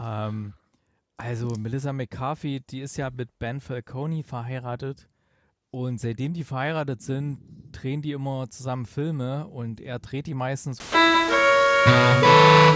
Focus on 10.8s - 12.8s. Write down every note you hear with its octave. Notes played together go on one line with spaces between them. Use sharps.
E4
A#4 C#5
B2
D#3 A4 B4